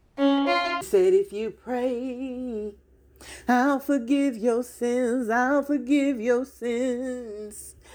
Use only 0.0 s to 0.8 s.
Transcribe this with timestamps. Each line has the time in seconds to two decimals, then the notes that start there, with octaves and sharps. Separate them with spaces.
0.18 C#4
0.47 F4